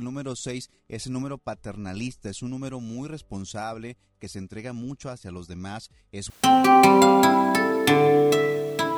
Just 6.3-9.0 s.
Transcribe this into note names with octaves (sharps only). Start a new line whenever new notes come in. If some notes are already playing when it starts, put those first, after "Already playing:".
C4
G4
G3
F5
E4
A4
D3
E5
E4